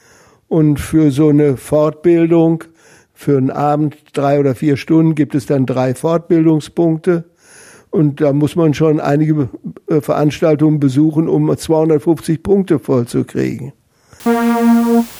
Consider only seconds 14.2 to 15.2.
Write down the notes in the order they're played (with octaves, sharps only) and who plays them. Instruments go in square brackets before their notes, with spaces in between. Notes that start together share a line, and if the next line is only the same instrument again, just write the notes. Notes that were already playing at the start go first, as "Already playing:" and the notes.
[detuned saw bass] A#3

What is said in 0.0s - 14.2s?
Und für so eine Fortbildung, für einen Abend drei oder vier Stunden, gibt es dann drei Fortbildungspunkte. Und da muss man schon einige äh, Veranstaltungen besuchen, um 250 Punkte vollzukriegen.